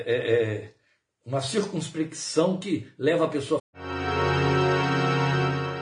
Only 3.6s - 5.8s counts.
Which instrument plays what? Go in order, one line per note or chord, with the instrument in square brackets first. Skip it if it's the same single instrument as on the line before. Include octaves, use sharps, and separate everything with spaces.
[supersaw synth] F2 C#3 F#4 A#4 E6 G6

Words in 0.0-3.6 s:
é, é uma circunspecção que leva a pessoa